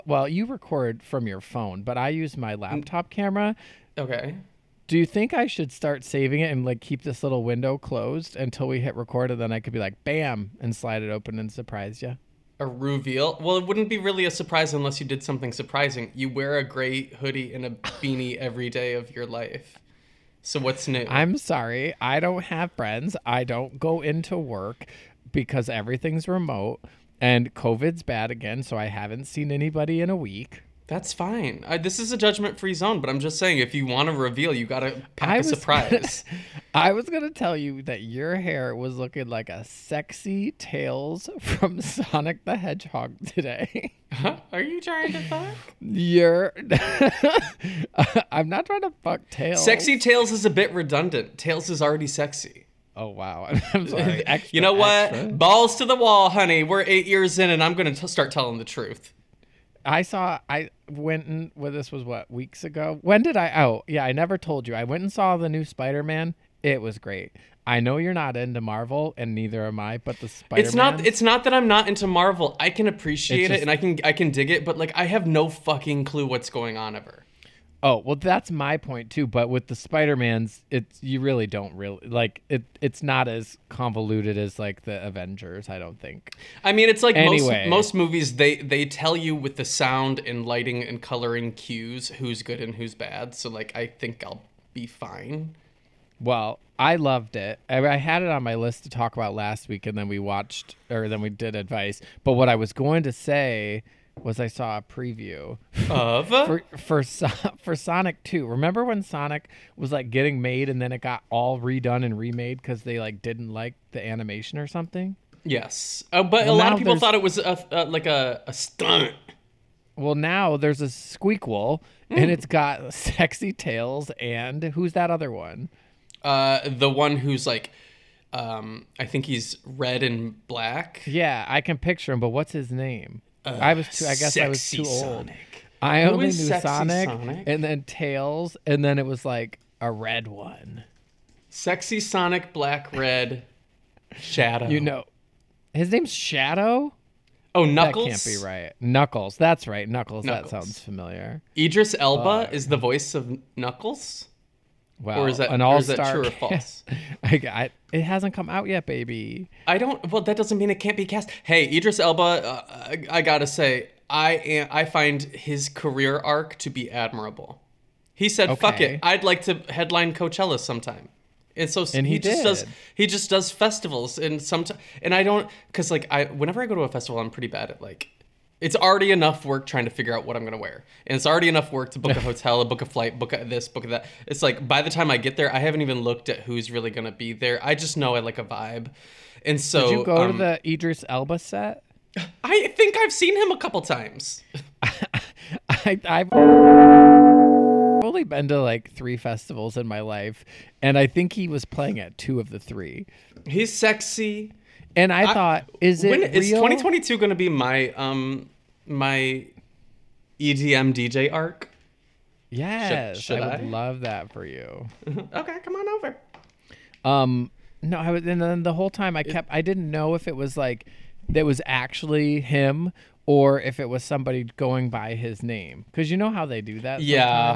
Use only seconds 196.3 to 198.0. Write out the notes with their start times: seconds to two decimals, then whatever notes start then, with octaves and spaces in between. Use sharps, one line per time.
196.32 D3 B3 F#5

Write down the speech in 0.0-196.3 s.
well, you record from your phone, but I use my laptop camera. Okay. Do you think I should start saving it and like keep this little window closed until we hit record and then I could be like bam and slide it open and surprise you? A reveal? Well, it wouldn't be really a surprise unless you did something surprising. You wear a gray hoodie and a beanie every day of your life. So what's new? I'm sorry, I don't have friends. I don't go into work because everything's remote and COVID's bad again, so I haven't seen anybody in a week. That's fine. I, this is a judgment-free zone, but I'm just saying, if you want to reveal, you gotta pack I a surprise. I was gonna tell you that your hair was looking like a sexy Tails from Sonic the Hedgehog today. Huh? Are you trying to fuck? You're. I'm not trying to fuck Tails. Sexy Tails is a bit redundant. Tails is already sexy. Oh wow. I'm sorry. Extra, you know what? extra. Balls to the wall, honey. We're eight years in, and I'm gonna t- start telling the truth. I saw. I went and well, this was what weeks ago. When did I? Oh yeah, I never told you. I went and saw the new Spider-Man. It was great. I know you're not into Marvel, and neither am I. But the Spider-Man. It's not. It's not that I'm not into Marvel. I can appreciate It's it, and I can. I can dig it, but like, I have no fucking clue what's going on ever. Oh well, that's my point too. But with the Spider-Mans, it's you really don't really like it. It's not as convoluted as like the Avengers. I don't think. I mean, it's like Anyway. most most movies. They they tell you with the sound and lighting and coloring cues who's good and who's bad. So like, I think I'll be fine. Well, I loved it. I, I had it on my list to talk about last week, and then we watched, or then we did advice. But what I was going to say was I saw a preview Of for for for Sonic 2. Remember when Sonic was like getting made and then it got all redone and remade because they like didn't like the animation or something? yes, uh, but Well, a lot of people thought it was a, uh, like a, a stunt. Well, now there's a Squeakquel and it's got sexy tails and who's that other one? Uh, the one who's like, um, I think he's red and black. Yeah, I can picture him, but what's his name? Uh, I was too. I guess I was too old. Sonic. I Who only knew Sonic, Sonic? and then Tails, and then it was like a red one. Sexy Sonic, black, red, Shadow. You know, his name's Shadow. Oh, That Knuckles. can't be right. Knuckles. That's right. Knuckles. Knuckles. That sounds familiar. Idris Elba uh, is the voice of Knuckles. Wow. Or is that- an all is that star? true or false? I, I, it hasn't come out yet, baby. I don't. Well, that doesn't mean it can't be cast. Hey, Idris Elba. Uh, I, I gotta say, I am, I find his career arc to be admirable. He said, "Fuck it, I'd like to headline Coachella sometime." And so And he just does he just does festivals and sometimes and I don't because like I whenever I go to a festival I'm pretty bad at like it's already enough work trying to figure out what I'm gonna wear and it's already enough work to book a hotel, book a flight, book a this, book a that. It's like by the time I get there I haven't even looked at who's really gonna be there. I just know I like a vibe, and so Did you go to um, the Idris Elba set? I think I've seen him a couple times. I, I've